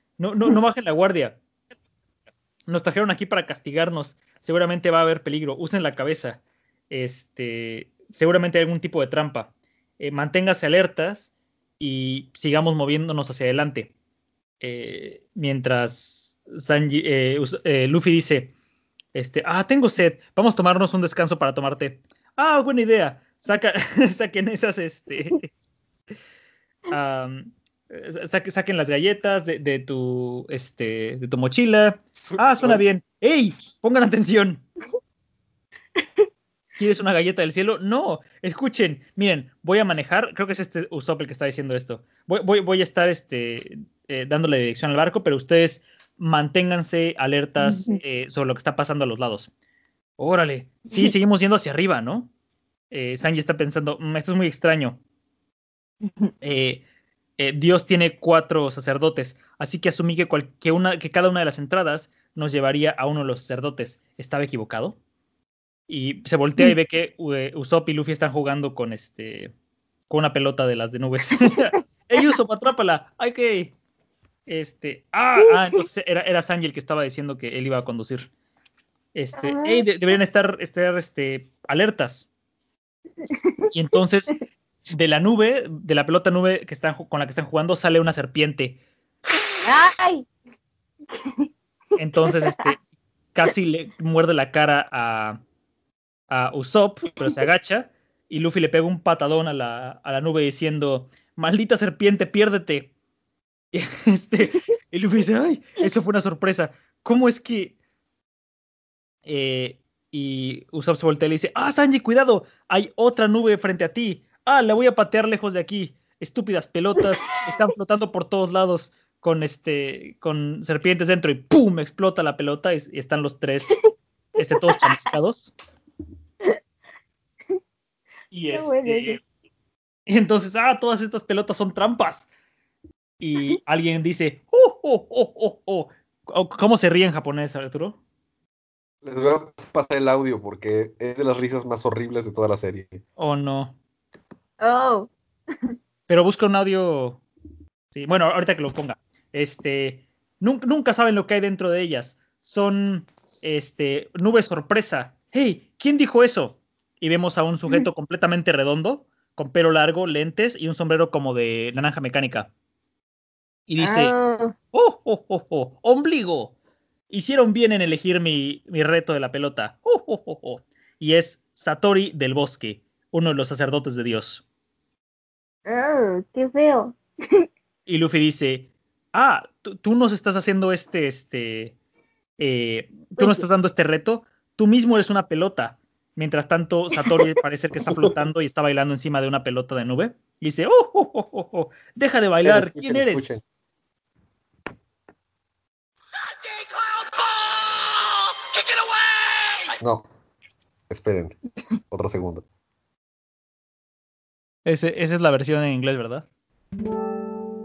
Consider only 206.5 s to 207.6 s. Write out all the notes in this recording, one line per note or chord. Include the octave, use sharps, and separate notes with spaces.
G3
A3
A4
G4